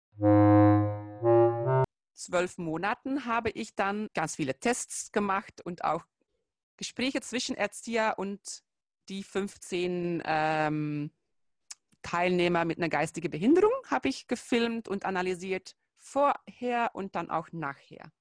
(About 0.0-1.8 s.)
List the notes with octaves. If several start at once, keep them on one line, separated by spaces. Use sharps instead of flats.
G#2
A#2
C3